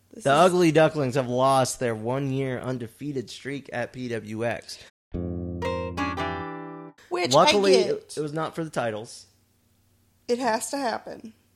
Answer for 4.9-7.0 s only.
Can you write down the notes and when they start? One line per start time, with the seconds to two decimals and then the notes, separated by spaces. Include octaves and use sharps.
5.14 F2 G#2
5.62 A#4 C5
5.97 G#3 C#4 D4
6.17 E3 D4 G4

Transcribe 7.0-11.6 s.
Which Luckily, it was not for the titles, It has to happen